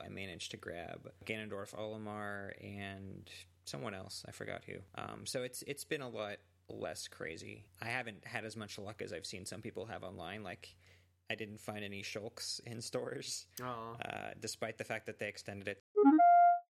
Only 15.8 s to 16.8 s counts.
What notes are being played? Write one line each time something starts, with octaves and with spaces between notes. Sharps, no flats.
G#4
C#4
D#4
F5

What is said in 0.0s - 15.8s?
I managed to grab Ganondorf Olimar and someone else. I forgot who. Um, so it's it's been a lot less crazy. I haven't had as much luck as I've seen some people have online. Like I didn't find any shulks in stores, uh, despite the fact that they extended it